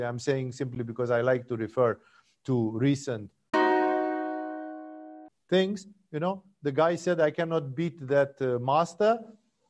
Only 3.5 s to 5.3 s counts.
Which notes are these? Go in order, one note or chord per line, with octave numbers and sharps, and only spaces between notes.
D#4 F#4 C5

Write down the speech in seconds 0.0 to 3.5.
I'm saying simply because I like to refer to recent